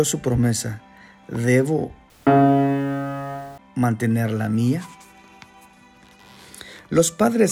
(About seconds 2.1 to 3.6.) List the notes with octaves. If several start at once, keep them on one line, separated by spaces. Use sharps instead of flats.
C#3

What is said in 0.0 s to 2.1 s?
su promesa? ¿Debo